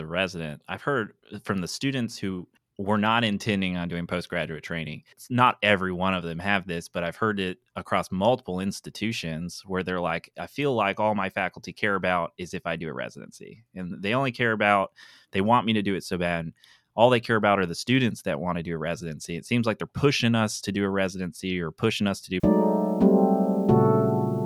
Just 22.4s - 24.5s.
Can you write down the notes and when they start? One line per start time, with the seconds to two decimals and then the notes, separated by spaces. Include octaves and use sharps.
22.43 F#3 G#3 A3 D#4 D5
23.01 F#3 G3 A3 C4
23.69 A#2 C#3 A3 F#4 A4